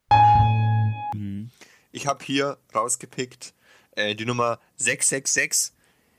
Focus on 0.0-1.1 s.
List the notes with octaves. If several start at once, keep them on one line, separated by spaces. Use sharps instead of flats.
A2 G#5
A2